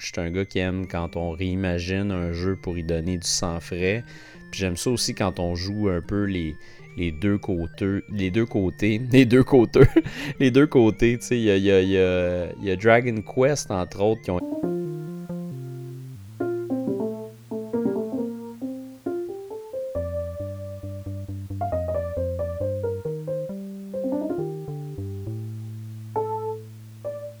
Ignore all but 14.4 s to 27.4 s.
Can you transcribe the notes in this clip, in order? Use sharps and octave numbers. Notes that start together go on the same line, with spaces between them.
D4
D#4
F3 F4
D#3
F3
F3
C3
G2
A2
A#2 F4
C4
G3
A3
A3
A#3
G3
A3
C4
A#3
C4
F4
G4
A4
C5
F2 D5
G2
G2
G2
G2
G2
F5
F2 D#5
D#5
D5
F2 C5
D5
G2 C5
A#4
D#3 A#4
C5
G3
C5
C4
D4
D#4
F4
D#3 G4
D3
G2
A2
A4
D5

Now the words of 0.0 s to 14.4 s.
Je suis un gars qui aime quand on réimagine un jeu pour y donner du sang frais. Puis j'aime ça aussi quand on joue un peu les, les deux côtés. Les deux côtés. Les deux côtés. les deux côtés. Tu sais, il y a, y, a, y a, Dragon Quest, entre autres, qui ont